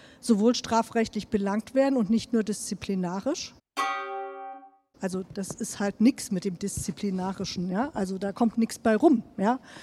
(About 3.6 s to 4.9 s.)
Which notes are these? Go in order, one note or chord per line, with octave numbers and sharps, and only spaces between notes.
C#4 G4 C#6 D#6